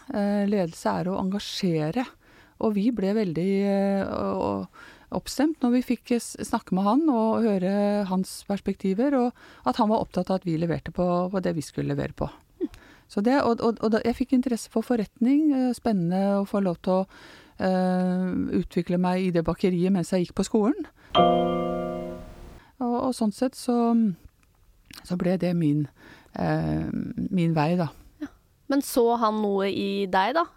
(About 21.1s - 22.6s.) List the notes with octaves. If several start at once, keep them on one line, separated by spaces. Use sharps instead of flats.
F3 B3 D#5 F5 D6 G7